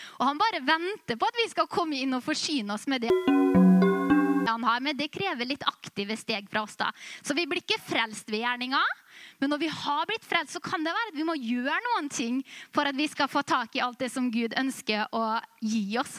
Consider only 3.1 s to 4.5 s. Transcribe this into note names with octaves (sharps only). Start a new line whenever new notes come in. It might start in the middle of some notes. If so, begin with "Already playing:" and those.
Already playing: F#4
C#4
F#3
G4
D4